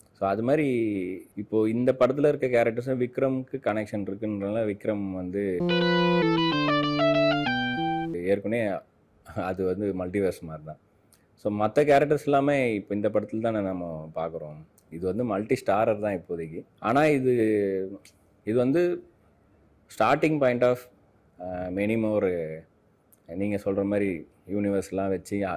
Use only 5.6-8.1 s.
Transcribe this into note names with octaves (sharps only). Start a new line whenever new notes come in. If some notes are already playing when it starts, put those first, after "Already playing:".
Already playing: F3
B4
B4
E3 A4
B4
D3 C5
D5
D5
E5
E5
F5
B2 G5
E3